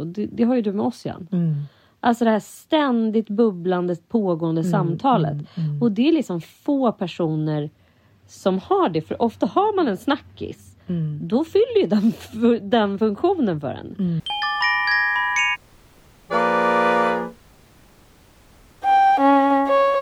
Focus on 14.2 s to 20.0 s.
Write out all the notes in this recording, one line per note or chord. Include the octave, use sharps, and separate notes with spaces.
G#5 G7
D6 A6
B5 A#6 D7
G#6 A#6
B5
C#7 D#7 F7
F3 A#3 G#4 B4 D5
G5
C#4
C#5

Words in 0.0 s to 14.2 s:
Det, det har ju du med oss Jan. Alltså det här ständigt bubblande pågående samtalet. Och det är liksom få personer som har det. För ofta har man en snackis. Då fyller ju den, den funktionen för en.